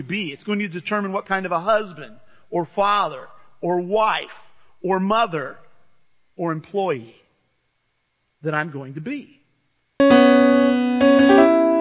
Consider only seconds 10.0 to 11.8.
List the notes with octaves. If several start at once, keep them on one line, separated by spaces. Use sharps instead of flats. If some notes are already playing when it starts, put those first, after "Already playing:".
Already playing: C#4
B3
C#4
C#4
G4
E4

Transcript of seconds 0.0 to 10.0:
to be. It's going to determine what kind of a husband or father or wife or mother or employee that I'm going to be.